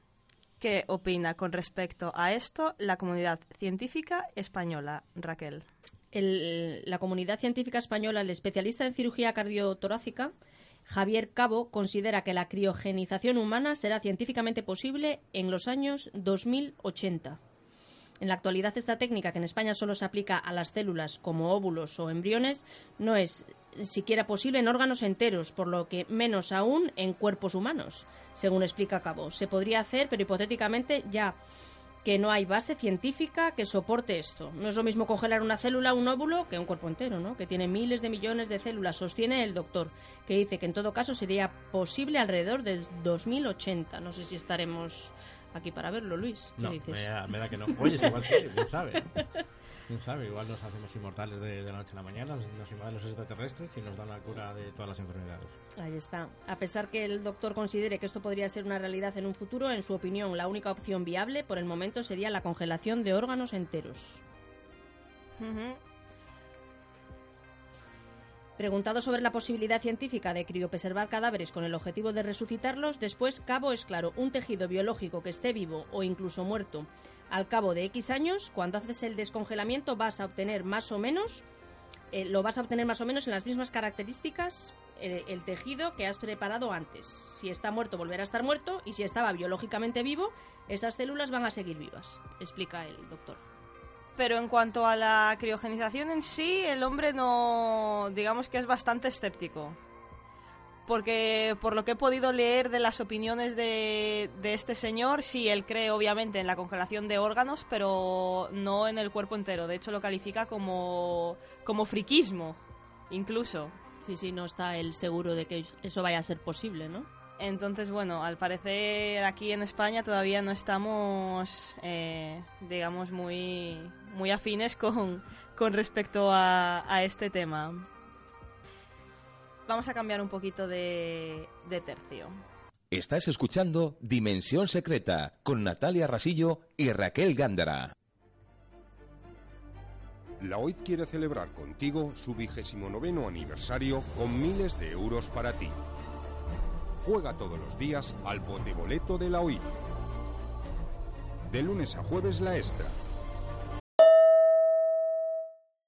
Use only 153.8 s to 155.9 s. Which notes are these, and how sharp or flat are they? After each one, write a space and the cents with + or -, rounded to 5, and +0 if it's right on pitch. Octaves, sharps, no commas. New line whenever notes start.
E5 -30